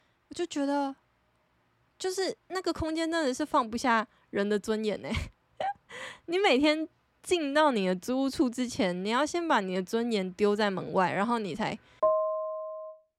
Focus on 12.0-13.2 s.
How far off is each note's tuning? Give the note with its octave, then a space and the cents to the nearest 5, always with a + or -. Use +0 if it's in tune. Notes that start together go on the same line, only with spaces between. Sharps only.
D#5 +20 C6 +0